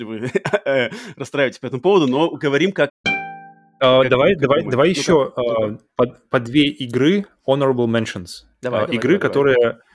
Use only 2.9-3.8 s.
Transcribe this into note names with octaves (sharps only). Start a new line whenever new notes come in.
G5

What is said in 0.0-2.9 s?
вы э, расстраиваетесь по этому поводу, но говорим как...